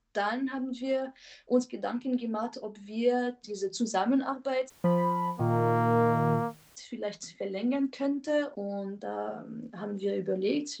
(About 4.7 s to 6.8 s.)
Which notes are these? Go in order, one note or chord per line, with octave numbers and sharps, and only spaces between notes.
F3 B5
A#2 D#3 A#3